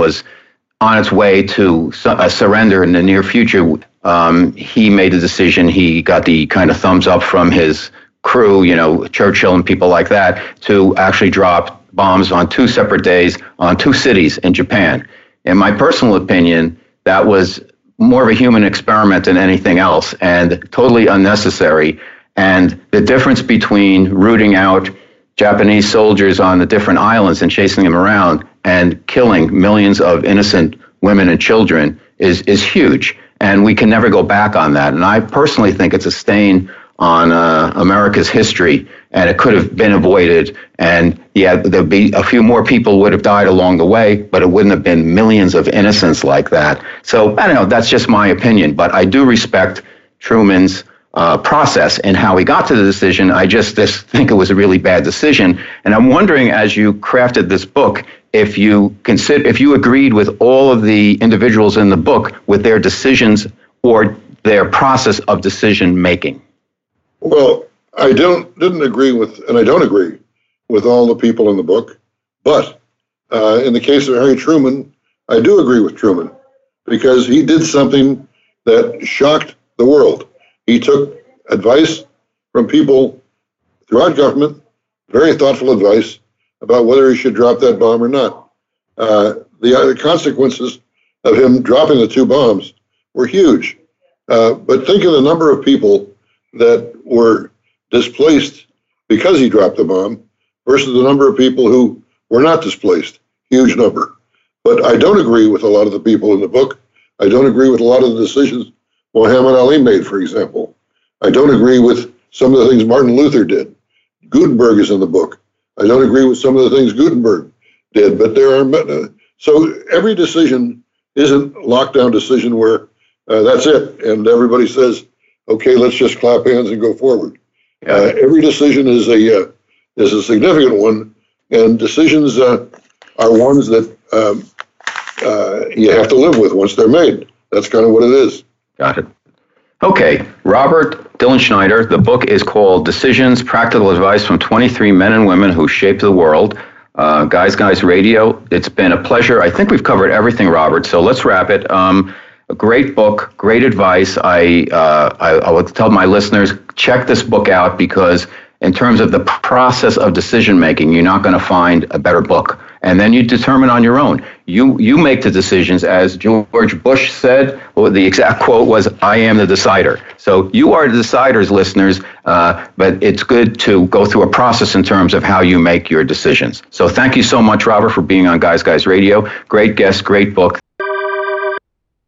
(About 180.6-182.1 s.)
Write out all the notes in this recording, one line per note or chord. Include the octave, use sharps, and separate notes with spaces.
G4 D#5 B5 D6 G6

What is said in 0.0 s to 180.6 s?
was on its way to a surrender in the near future. Um, he made a decision. He got the kind of thumbs up from his crew, you know, Churchill and people like that, to actually drop bombs on two separate days on two cities in Japan. In my personal opinion, that was more of a human experiment than anything else and totally unnecessary. And the difference between rooting out Japanese soldiers on the different islands and chasing them around and killing millions of innocent women and children is, is huge. And we can never go back on that. And I personally think it's a stain on uh, America's history, and it could have been avoided. And yeah, there'd be a few more people would have died along the way, but it wouldn't have been millions of innocents like that. So I don't know. That's just my opinion, but I do respect Truman's uh, process and how he got to the decision. I just, just think it was a really bad decision. And I'm wondering, as you crafted this book, if you consider, if you agreed with all of the individuals in the book with their decisions or their process of decision making. Well, I don't didn't agree with, and I don't agree with all the people in the book, but uh, in the case of Harry Truman, I do agree with Truman because he did something that shocked the world. He took advice from people throughout government, very thoughtful advice about whether he should drop that bomb or not. Uh, the, uh, the, consequences of him dropping the two bombs were huge. Uh, but think of the number of people that were displaced because he dropped the bomb versus the number of people who were not displaced. Huge number. But I don't agree with a lot of the people in the book. I don't agree with a lot of the decisions Muhammad Ali made, for example. I don't agree with some of the things Martin Luther did. Gutenberg is in the book. I don't agree with some of the things Gutenberg did, but there are so every decision isn't a lockdown decision where uh, that's it, and everybody says, "Okay, let's just clap hands and go forward." Uh, every decision is a uh, is a significant one, and decisions uh, are ones that um, uh, you have to live with once they're made. That's kind of what it is. Got it. Okay, Robert Dilenschneider. The book is called Decisions Practical Advice from 23 Men and Women Who Shaped the World. Uh, guys, Guys Radio. It's been a pleasure. I think we've covered everything, Robert. So let's wrap it. Um, a great book, great advice. I, uh, I, I would tell my listeners check this book out because in terms of the process of decision making, you're not going to find a better book. And then you determine on your own. You you make the decisions, as George Bush said. Well, the exact quote was, "I am the decider." So you are the deciders, listeners. Uh, but it's good to go through a process in terms of how you make your decisions. So thank you so much, Robert, for being on Guys Guys Radio. Great guest, great book.